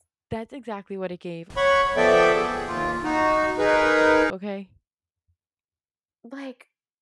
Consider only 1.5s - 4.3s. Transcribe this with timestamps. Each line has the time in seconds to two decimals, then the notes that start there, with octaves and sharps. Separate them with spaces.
1.56 C#5 F#5 B5 C#6
1.97 F3 B3 A4 D5 E5 G5
2.35 G#4
2.68 D#2 F4
3.03 D#4 F#4
3.58 D#4 G#4 A#4 B4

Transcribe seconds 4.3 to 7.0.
Okay. like,